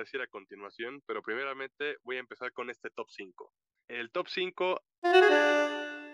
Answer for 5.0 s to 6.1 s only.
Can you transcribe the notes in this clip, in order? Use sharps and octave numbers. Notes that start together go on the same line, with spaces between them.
F4
F#4
G#4
D4